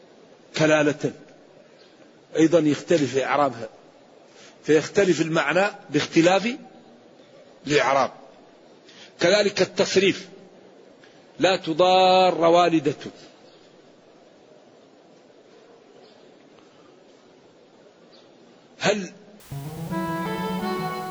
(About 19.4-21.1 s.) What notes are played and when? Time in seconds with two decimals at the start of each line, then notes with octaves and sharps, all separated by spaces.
19.52 C#3
19.65 D#3
19.77 E3
19.90 F#3 E4
20.08 E3
20.25 F#3 A4
20.38 F#3
20.49 F#3
20.61 G#3 F#4
20.79 E3